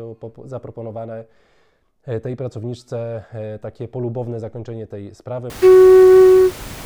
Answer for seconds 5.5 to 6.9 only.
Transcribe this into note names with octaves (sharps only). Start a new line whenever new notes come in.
F#4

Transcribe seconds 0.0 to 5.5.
zaproponowane e, tej pracowniczce e, takie polubowne zakończenie tej sprawy.